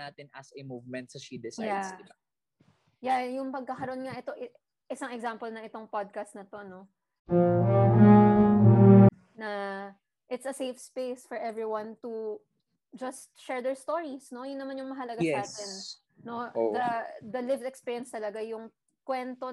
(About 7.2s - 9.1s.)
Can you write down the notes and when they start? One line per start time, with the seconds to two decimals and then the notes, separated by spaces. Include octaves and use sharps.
7.31 A#2 F3
7.64 G3
7.96 G#3
8.61 A#2 G3